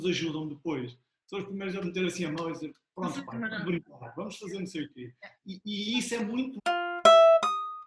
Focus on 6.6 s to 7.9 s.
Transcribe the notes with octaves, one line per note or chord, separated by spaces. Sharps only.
F4
E5
D#6